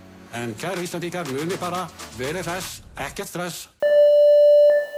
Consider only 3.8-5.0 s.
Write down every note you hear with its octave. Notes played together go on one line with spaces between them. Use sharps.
D5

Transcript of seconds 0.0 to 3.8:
En kæru Íslandíkar, muni bara, verið hress, ekkert stress,